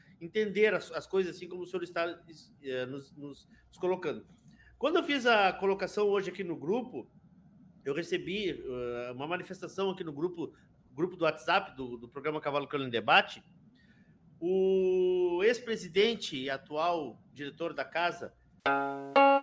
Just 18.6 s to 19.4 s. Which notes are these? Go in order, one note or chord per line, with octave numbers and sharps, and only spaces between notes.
C#3
C#4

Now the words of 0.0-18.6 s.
entender as, as, coisas assim como o senhor está uh, nos, nos, nos colocando. Quando eu fiz a colocação hoje aqui no grupo, eu recebi uh, uma manifestação aqui no grupo, grupo do WhatsApp do, do programa Cavalo Crioulo em Debate. O ex-presidente e atual diretor da casa,